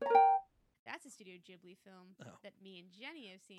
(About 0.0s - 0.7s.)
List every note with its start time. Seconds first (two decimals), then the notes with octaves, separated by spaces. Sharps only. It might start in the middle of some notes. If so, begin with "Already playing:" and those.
0.01 C#5
0.06 A#5
0.10 A#4
0.15 G5